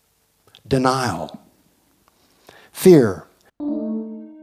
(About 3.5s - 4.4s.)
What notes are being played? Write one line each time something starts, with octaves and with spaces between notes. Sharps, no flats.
D4
A3 D#4